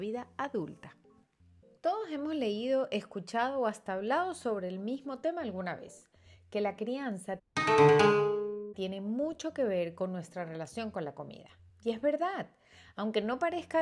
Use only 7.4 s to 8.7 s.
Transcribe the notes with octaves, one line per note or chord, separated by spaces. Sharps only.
D#4
A3
D3
D3
G#3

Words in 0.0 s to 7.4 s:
vida adulta. Todos hemos leído, escuchado o hasta hablado sobre el mismo tema alguna vez, que la crianza